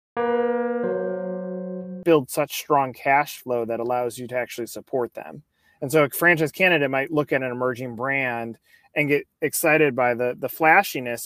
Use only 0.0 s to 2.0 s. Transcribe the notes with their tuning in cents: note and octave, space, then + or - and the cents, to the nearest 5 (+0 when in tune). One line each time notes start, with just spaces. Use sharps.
A#3 +30 B4 +0
F#3 +0 F#4 -20 C5 +0